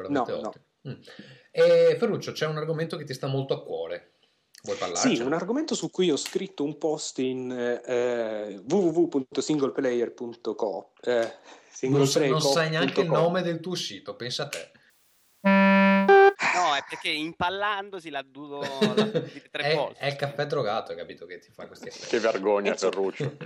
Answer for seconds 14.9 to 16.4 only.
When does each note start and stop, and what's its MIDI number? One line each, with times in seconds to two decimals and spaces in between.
15.45 16.07 55
16.08 16.29 67